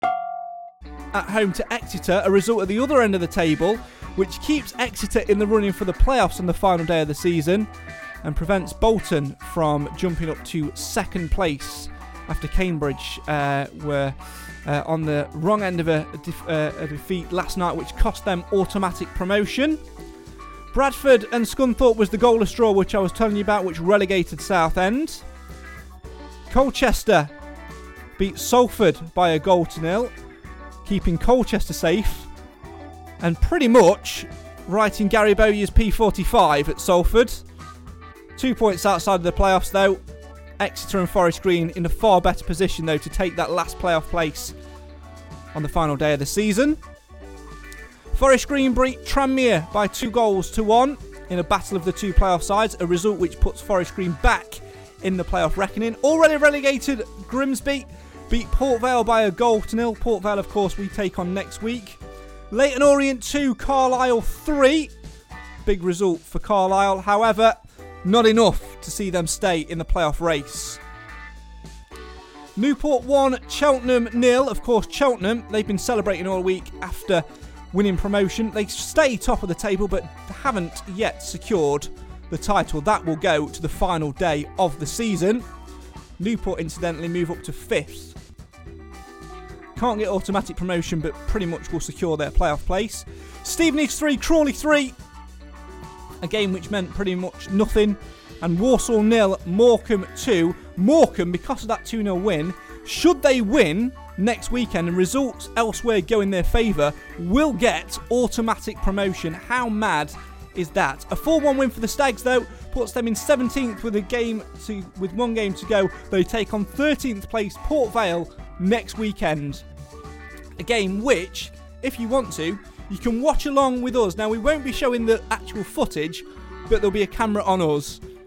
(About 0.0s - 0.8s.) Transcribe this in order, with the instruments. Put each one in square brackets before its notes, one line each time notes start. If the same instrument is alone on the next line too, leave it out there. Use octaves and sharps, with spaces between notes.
[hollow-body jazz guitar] F5 [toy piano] F#5 C#6 D6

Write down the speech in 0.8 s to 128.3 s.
at home to Exeter, a result at the other end of the table, which keeps Exeter in the running for the playoffs on the final day of the season and prevents Bolton from jumping up to second place after Cambridge uh, were uh, on the wrong end of a, def- uh, a defeat last night, which cost them automatic promotion. Bradford and Scunthorpe was the goalless draw, which I was telling you about, which relegated Southend. Colchester beat Salford by a goal to nil, keeping Colchester safe, and pretty much writing Gary Bowyer's P45 at Salford. Two points outside of the playoffs, though. Exeter and Forest Green in a far better position, though, to take that last playoff place on the final day of the season. Forest Green beat Tranmere by two goals to one in a battle of the two playoff sides, a result which puts Forest Green back in the playoff reckoning. Already relegated Grimsby beat Port Vale by a goal to nil. Port Vale, of course, we take on next week. Leyton Orient 2, Carlisle 3. Big result for Carlisle, however, not enough to see them stay in the playoff race. Newport 1, Cheltenham nil. Of course, Cheltenham, they've been celebrating all week after winning promotion. They stay top of the table but haven't yet secured the title. That will go to the final day of the season. Newport, incidentally, move up to fifth. Can't get automatic promotion, but pretty much will secure their playoff place. Stevenage 3, Crawley 3. A game which meant pretty much nothing. And Walsall nil, Morecambe 2. Morecambe, because of that 2 0 win, should they win next weekend and results elsewhere go in their favour, will get automatic promotion. How mad is that? A 4-1 win for the Stags though puts them in 17th with a game to with one game to go. They take on 13th place Port Vale next weekend. A game which, if you want to, you can watch along with us. Now we won't be showing the actual footage, but there'll be a camera on us